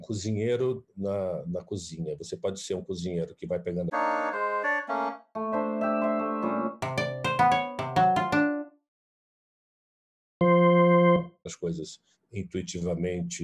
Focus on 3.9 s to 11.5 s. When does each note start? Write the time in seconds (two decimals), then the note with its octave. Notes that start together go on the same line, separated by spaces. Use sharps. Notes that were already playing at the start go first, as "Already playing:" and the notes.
3.92 A#3 D4 D#4 C#5
4.33 G#3 C5
4.63 D4 C#5 D5
4.88 A3 A#3 C#4
5.35 A3
5.52 D4 C5 E5
5.81 G4 E5
6.02 E5 C6
6.19 A3
6.42 A#2 G3 C#4
6.82 C3
6.98 D5
7.24 C5
7.39 B3
7.52 C#5
7.79 C3
7.96 F#3
8.16 F4
8.32 D4
10.41 F3 C5